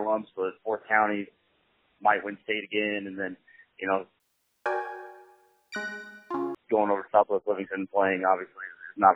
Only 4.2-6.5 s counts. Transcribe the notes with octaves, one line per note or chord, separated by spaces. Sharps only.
F#4 A#4 D5 G5 G#5
G#3 F#6 A#6 D7
C#3 F4